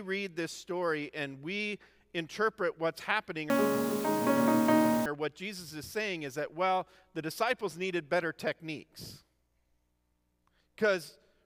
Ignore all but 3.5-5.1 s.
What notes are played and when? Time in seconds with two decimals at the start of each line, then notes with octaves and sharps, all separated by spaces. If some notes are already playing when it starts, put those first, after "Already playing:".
Already playing: A#2 C#4
3.58 G#3
3.74 A#2
3.89 G#3
4.05 G#3 D#4
4.21 A#2
4.27 C#4
4.37 A#2
4.48 D#4
4.53 A#2
4.68 A#2 D#4
4.84 A#2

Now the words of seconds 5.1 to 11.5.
or what Jesus is saying is that, well, the disciples needed better techniques. Because,